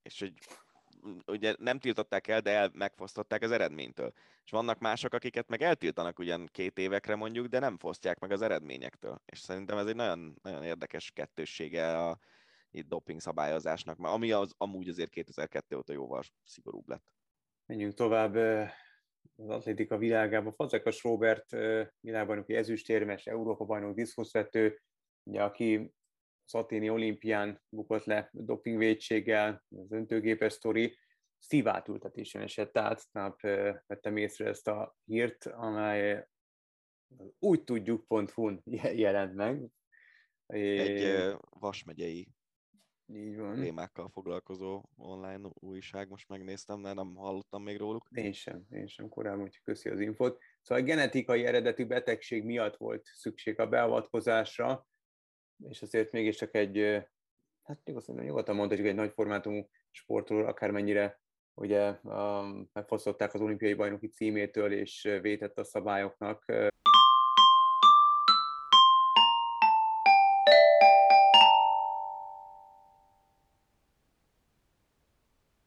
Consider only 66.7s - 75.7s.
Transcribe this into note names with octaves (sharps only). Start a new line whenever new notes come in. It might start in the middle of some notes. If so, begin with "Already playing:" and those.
D6
C6
C6
D6
E6
C6
A#5
A5
G5
D5
E5
G5
G5
A#5
A5